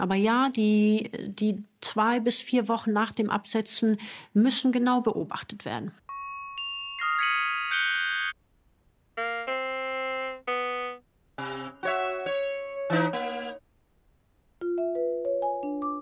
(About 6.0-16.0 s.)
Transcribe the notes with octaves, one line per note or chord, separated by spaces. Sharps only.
C#6
F7
D#6 F6 A#6 C7
G#6 B6 C#7 D#7 F#7
F#6 G6 C#7 D7 F#7 G7
A#3
C4
B3
C3
F#4 C#5 E5
C#5
E3 D#4
A#3
F4
E5
B4
C#5
G#5
D4
D6